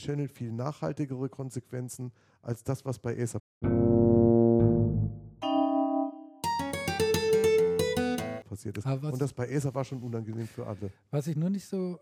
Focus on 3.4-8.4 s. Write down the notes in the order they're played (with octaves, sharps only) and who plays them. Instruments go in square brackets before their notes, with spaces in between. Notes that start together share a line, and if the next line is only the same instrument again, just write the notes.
[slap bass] G1 C#3 C4 [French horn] A#2
[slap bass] G#1 A2
[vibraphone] C#4 D#4 D#5 E5 G5 B5
[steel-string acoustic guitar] A#5
C#4
C#5
G4
A4
A4
G3
A4
F2
B4
B3
A2